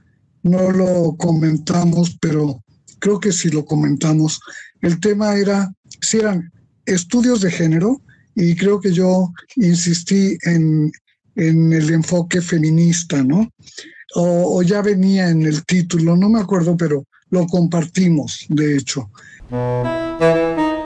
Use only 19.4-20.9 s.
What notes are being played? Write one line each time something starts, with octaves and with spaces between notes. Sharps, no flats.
B2
E4
E3
E3
D#4